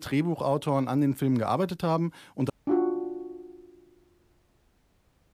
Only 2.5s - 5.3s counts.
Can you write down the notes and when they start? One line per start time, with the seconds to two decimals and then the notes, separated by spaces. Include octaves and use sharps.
2.67 D4 F4 F#4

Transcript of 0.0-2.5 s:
Drehbuchautoren an den Filmen gearbeitet haben und